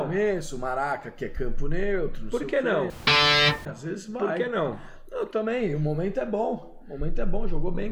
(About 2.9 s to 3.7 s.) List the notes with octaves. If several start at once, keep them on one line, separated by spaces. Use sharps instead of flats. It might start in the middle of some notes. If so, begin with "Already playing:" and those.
D3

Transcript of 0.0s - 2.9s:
começo, o Maraca, que é campo neutro. não Por que o quê, não?